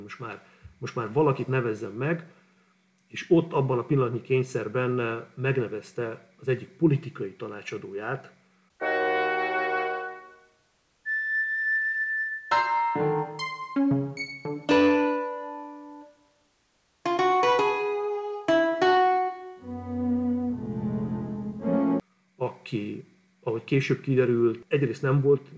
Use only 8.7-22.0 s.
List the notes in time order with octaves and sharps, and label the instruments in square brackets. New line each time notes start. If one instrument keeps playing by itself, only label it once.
[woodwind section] D#2 F#4
[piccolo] A6
[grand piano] D5 E6 G6 [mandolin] A#5 C6
[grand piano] D3 D#3
[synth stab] C6
C#4
C#3
C#7
D3
[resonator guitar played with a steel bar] D4 B4
F4
F#4
B4
G#4
E4
F#4
[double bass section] F#2 B3
F1 A#1 G#3 A3
F3 F#3 A3 A#3 C#4